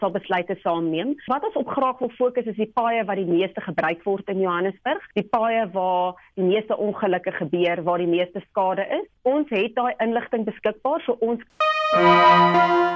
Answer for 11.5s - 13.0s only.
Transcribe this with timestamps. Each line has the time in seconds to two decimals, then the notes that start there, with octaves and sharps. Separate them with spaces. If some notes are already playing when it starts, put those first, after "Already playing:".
11.60 D#5
11.95 F3 B5
12.54 F4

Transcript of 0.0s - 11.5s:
sal besluite saam neem. Wat ons op graag wil fokus is die paaie wat die meeste gebruik word in Johannesburg, die paaie waar die meeste ongelukke gebeur, waar die meeste skade is. Ons het daai inligting beskikbaar so ons